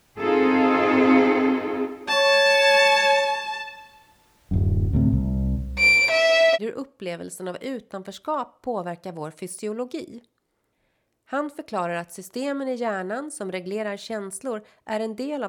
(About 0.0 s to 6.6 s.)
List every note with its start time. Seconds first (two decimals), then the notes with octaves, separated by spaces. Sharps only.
0.18 C4 D#4 F4 G#4 A4
2.08 C#5 A5
4.51 D1 F#2
4.93 D2 A2 C3
5.12 C2
5.78 D7
6.11 E5